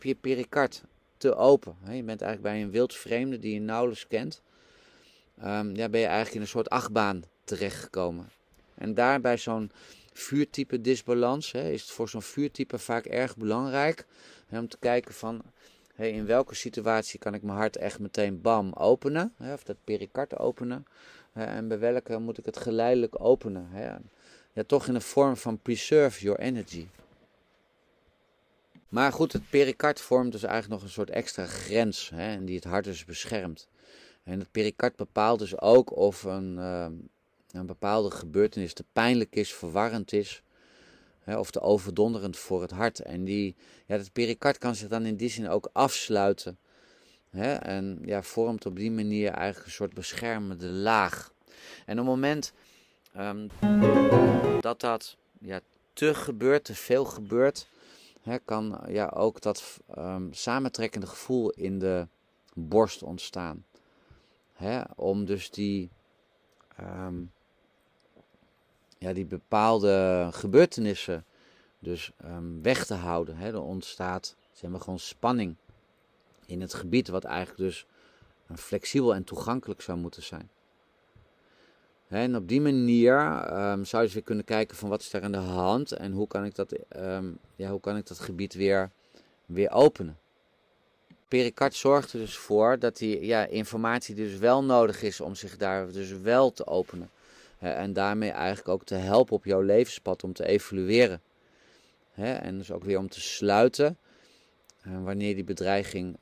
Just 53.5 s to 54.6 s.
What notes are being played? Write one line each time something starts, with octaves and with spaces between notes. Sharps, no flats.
G#3
C#4 G#4 A4 C5 C#5
C#4 C5
G#2 C3 F4 G4 B4 C#5
F3 B3
F3 G#4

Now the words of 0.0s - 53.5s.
je je pericard te open. Je bent eigenlijk bij een wild vreemde die je nauwelijks kent. Um, ja, ben je eigenlijk in een soort achtbaan terechtgekomen. En daar bij zo'n vuurtype disbalans hè, is het voor zo'n vuurtype vaak erg belangrijk hè, om te kijken van in welke situatie kan ik mijn hart echt meteen bam openen, hè, of dat pericard openen, hè, en bij welke moet ik het geleidelijk openen. Hè. Ja, toch in de vorm van preserve your energy. Maar goed, het pericard vormt dus eigenlijk nog een soort extra grens hè, die het hart dus beschermt. En het pericard bepaalt dus ook of een, uh, een bepaalde gebeurtenis te pijnlijk is, verwarrend is, of te overdonderend voor het hart. En die, ja, het pericard kan zich dan in die zin ook afsluiten. Hè, en ja, vormt op die manier eigenlijk een soort beschermende laag. En op het moment um,